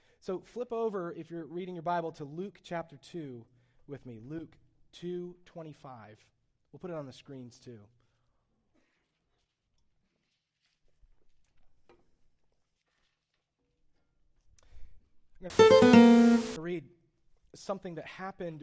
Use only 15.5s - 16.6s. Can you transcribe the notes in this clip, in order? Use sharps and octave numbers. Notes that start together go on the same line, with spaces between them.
A4
C5
B3
A#3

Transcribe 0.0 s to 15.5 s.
So flip over, if you're reading your Bible, to Luke chapter 2 with me. Luke 2:25. We'll put it on the screens too. Going